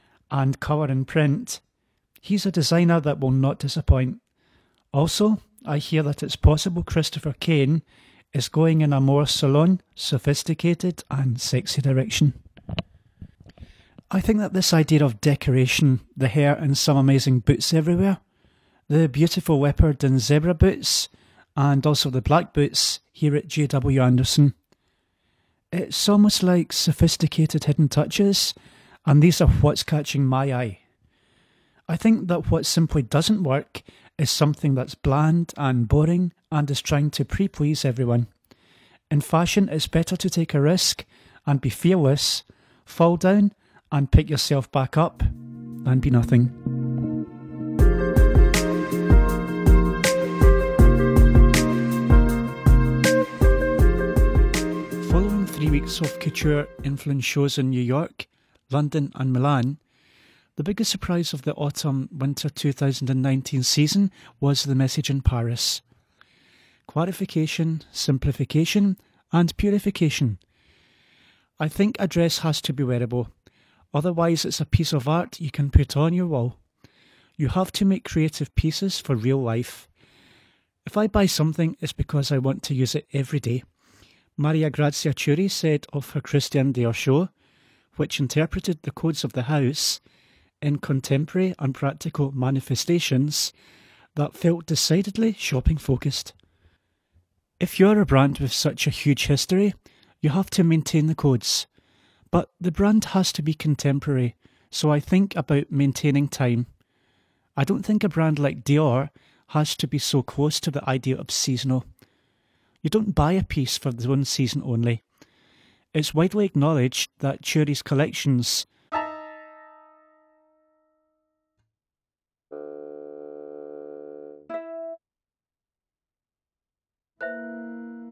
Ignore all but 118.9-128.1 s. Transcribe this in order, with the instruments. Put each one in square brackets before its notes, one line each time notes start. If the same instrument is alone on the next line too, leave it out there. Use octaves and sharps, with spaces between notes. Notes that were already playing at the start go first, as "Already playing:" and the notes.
[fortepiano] D#4 E5 A5 A#5
[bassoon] D2
[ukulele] E4 E5
[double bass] A#3 E4 [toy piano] B4 C5 E5 [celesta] F#6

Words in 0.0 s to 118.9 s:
and colour and print, he's a designer that will not disappoint. Also, I hear that it's possible Christopher Kane is going in a more salon, sophisticated, and sexy direction. I think that this idea of decoration, the hair, and some amazing boots everywhere, the beautiful leopard and zebra boots, and also the black boots here at JW Anderson, it's almost like sophisticated hidden touches, and these are what's catching my eye. I think that what simply doesn't work is something that's bland and boring and is trying to pre please everyone. In fashion, it's better to take a risk and be fearless, fall down and pick yourself back up, and be nothing. Following three weeks of couture influence shows in New York, London, and Milan, the biggest surprise of the autumn winter 2019 season was the message in Paris clarification, simplification, and purification. I think a dress has to be wearable, otherwise, it's a piece of art you can put on your wall. You have to make creative pieces for real life. If I buy something, it's because I want to use it every day. Maria Grazia Chiuri said of her Christian Dior show, which interpreted the codes of the house, in contemporary and practical manifestations that felt decidedly shopping focused. If you're a brand with such a huge history, you have to maintain the codes. But the brand has to be contemporary, so I think about maintaining time. I don't think a brand like Dior has to be so close to the idea of seasonal. You don't buy a piece for one season only. It's widely acknowledged that Chiuri's collections